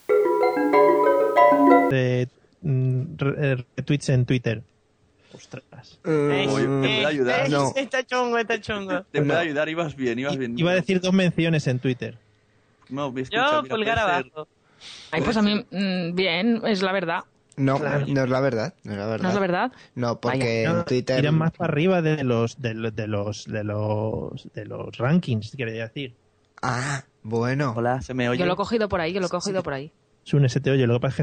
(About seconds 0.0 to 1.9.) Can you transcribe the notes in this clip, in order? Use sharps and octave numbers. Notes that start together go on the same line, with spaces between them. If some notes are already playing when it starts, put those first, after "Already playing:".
G#4 B4
F4
B4 F#5
D4
G#4 D5 F#5 B5
F4
A4 C#5
A4
D5 F5 B5
C#4
F4 B4 F5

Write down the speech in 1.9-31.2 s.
mm, eh, retweets en Twitter. Ostras. Eh, Oye, ¿te puede eh, ayudar? eh, No. Está chungo, está chungo. Te puede ayudar, ibas bien, ibas bien. Iba a decir dos menciones en Twitter. No, escucha, Yo, mira, pulgar ser- abajo. Ay, pues a mí, mm, bien, es la verdad. No, no es la verdad, no es la verdad. ¿No es la verdad? No, porque No, en Twitter... Tiran más para arriba de los de, los- de los de los de los rankings, quería decir. Ah, bueno. Hola, se me oye. Yo lo he cogido por ahí, yo lo he cogido por ahí. Sune, se te oye, lo que pasa es que